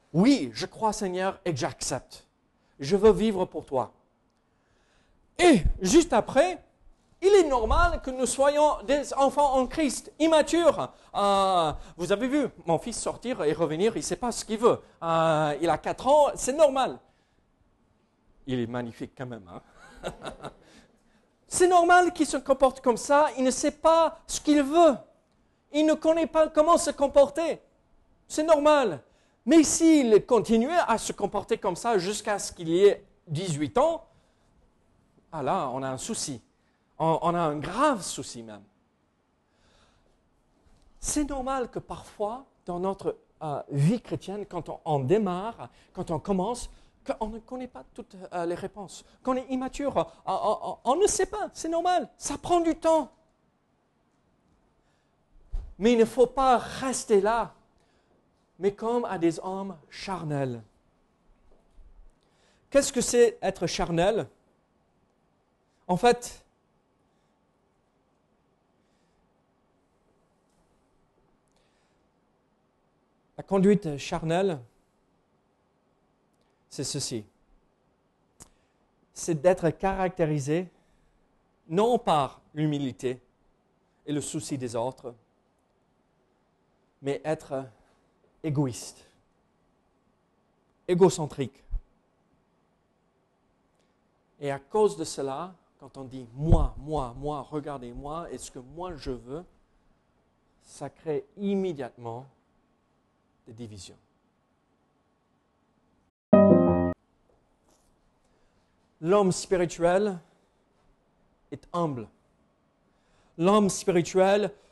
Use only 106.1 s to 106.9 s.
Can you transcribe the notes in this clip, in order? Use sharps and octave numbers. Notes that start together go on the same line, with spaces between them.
G2 D#5
F3 C4
F2